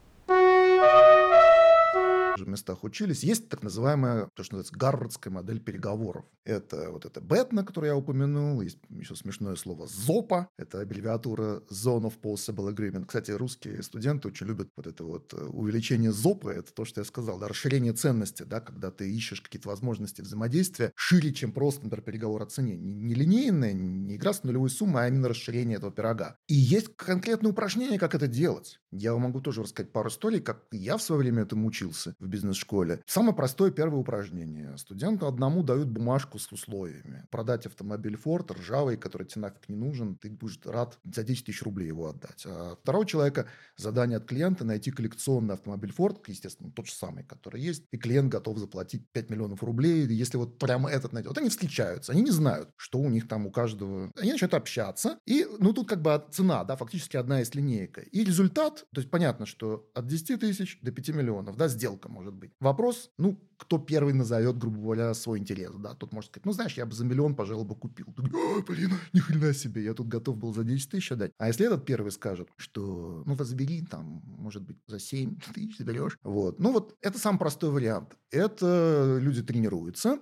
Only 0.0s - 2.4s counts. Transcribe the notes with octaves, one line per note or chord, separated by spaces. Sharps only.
F#4
D#5
E5
F#4